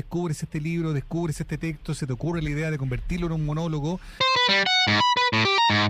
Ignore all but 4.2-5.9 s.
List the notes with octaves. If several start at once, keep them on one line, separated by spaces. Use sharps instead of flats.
C5
B4
G3
F#5
G#2
B5
B4
A2
G4
A#5
G#2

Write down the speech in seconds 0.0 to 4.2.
descubres este libro, descubres este texto, se te ocurre la idea de convertirlo en un monólogo?